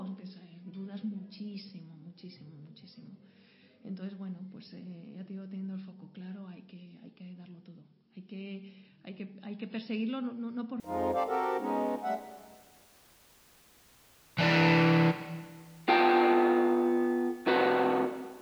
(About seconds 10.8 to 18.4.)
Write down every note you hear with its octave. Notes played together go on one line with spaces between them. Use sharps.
F2 F3 G#3 D#4 F4
G4 A4 C5 D5 F5
C4 F#4 G4 A4 A#4
G#3 B3 C#4 D#4
G3 A3 E5 F#5
E3 D4
B3 F4 A4 G5
C2 F2 C3 F#4 B4